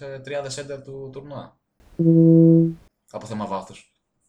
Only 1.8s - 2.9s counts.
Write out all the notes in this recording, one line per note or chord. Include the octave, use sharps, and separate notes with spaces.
E3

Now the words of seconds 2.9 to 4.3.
Από θέμα βάθους.